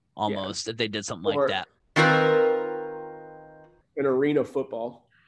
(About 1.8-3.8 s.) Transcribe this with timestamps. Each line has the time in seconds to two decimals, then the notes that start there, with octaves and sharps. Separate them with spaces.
1.96 D#3 C4 F4 A#4 B4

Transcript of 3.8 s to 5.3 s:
An arena football.